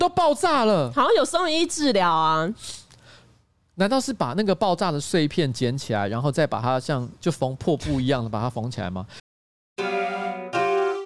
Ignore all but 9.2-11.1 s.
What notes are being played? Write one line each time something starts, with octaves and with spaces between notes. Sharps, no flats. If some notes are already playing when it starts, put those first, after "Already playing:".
F#3 G3 B3 F5
F#3 F4 G4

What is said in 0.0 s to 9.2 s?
都爆炸了，好像有送医治疗啊。难道是把那个爆炸的碎片捡起来，然后再把它像就缝破布一样的把它缝起来吗？